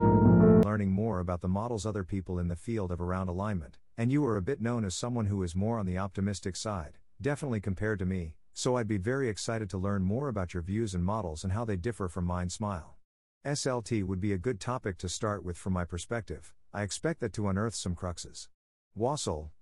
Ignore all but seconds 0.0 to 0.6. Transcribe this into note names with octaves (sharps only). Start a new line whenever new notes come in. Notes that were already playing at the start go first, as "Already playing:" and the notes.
Already playing: A#1 G#2 F3 A#4
A3
A#1
A3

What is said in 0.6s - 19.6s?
learning more about the models other people in the field of around alignment, and you are a bit known as someone who is more on the optimistic side, definitely compared to me, so I'd be very excited to learn more about your views and models and how they differ from mine. Smile. SLT would be a good topic to start with from my perspective. I expect that to unearth some cruxes. Wasil,